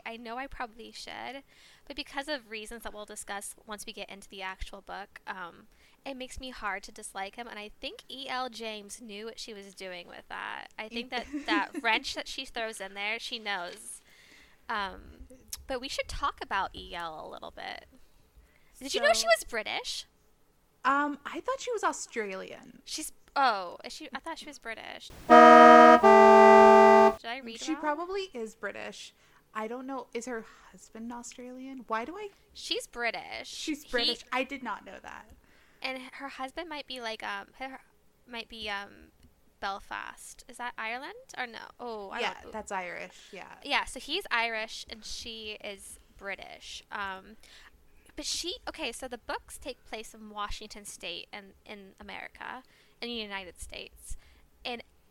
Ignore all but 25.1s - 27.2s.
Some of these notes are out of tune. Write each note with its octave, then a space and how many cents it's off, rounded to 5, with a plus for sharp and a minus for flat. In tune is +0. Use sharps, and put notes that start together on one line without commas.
A#3 +45 E4 -40 D#5 +0
A3 +0 G4 +15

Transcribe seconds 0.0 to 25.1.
I know I probably should, but because of reasons that we'll discuss once we get into the actual book, um, it makes me hard to dislike him. And I think E. L. James knew what she was doing with that. I think that that wrench that she throws in there, she knows. Um, but we should talk about E. L. a little bit. Did you know she was British? Um, I thought she was Australian. She's. Oh, is she? I thought she was British.